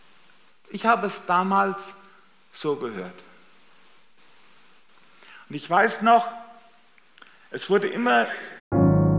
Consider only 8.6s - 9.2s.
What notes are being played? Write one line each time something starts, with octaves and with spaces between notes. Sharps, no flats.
G#1 G#2 F#3 C#4 F4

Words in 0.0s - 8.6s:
Ich habe es damals so gehört. Und ich weiß noch, es wurde immer,